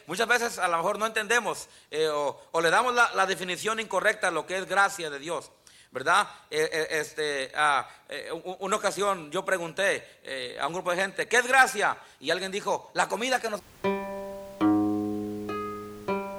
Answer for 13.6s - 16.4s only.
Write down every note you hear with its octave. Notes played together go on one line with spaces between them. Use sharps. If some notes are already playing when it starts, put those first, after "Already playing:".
G3
G#2
G#4
G3